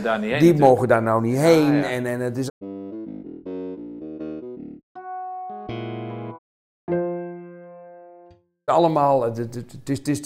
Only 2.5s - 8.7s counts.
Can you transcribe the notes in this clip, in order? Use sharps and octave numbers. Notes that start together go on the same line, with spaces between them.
G2
A2
G#1
E1
F#2
A#1
D#2
D#2
B2
D1
F#4
G#3
A#2 G#3 E4 F4
E3
F3 C5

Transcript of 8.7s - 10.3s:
allemaal, het, het, het is, het is